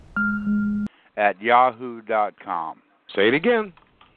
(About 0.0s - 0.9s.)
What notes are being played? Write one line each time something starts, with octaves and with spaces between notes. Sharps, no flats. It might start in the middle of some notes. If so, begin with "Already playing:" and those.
G#3 F6
G#3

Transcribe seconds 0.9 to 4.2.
at yahoo dot com. Say it again.